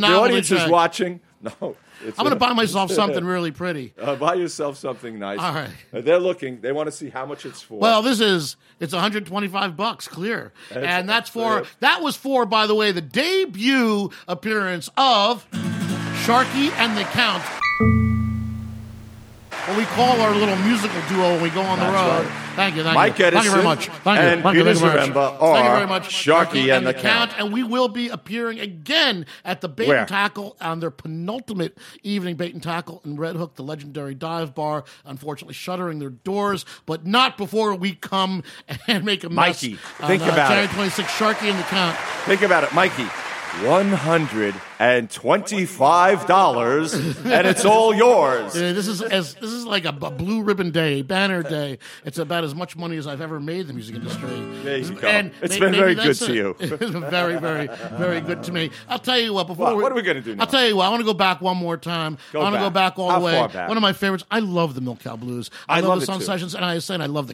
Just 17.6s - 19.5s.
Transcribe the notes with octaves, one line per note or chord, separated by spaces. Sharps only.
D6 B6 C#7
F2 A#2 A3